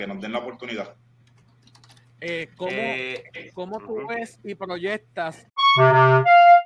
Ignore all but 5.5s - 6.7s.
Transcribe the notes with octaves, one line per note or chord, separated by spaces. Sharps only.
C#6
C3
C3
F5